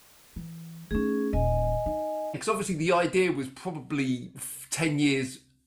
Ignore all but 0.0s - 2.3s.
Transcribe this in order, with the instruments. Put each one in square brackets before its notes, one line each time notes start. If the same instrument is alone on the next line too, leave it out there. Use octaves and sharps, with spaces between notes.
[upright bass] E3
[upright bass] A3 D#4 [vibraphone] C#4 G#4
[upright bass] D#1 E2 [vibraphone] D#5 G#5
[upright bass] D#4